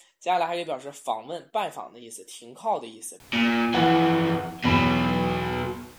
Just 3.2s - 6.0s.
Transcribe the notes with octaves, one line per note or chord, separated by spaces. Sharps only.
A#2
F2 E3 F#5
E2 B2 F#3 B5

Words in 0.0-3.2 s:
接下来还可以表示访问、拜访的意思，停靠的意思。